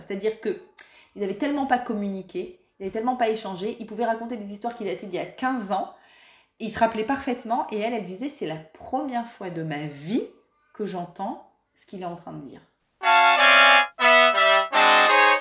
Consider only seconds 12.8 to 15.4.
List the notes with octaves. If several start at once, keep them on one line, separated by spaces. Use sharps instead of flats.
C#4 F#4 F5 G#5 A5
C4 C#4 D5 E5 F5 G#5
B3 E5
G3 E5
G#3 C4 D4 F#4 D#5 A5
D#4 G#4 C5 C#5